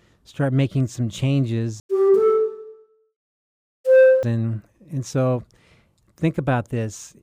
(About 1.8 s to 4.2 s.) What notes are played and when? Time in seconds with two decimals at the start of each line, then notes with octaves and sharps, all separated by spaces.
1.91 G4
2.15 A4
3.86 C5